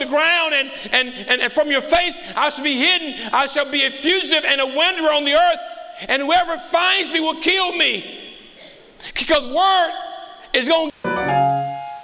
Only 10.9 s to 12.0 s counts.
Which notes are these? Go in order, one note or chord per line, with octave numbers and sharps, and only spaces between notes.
F#3 B4 D5
D5 F#5
C#3
F5 G#5